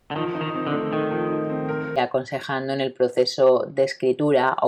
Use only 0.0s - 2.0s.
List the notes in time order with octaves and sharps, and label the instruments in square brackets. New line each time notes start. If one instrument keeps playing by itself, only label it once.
[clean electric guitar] D3
[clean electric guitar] D#3 [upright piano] F3
[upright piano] D#4
[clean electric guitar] D#3
[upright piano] C4
[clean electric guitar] D3
[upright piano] A3
[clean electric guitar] D#3 [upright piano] A3
[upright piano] F3
D#4
C4
A#4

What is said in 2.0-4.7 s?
aconsejando en el proceso de escritura o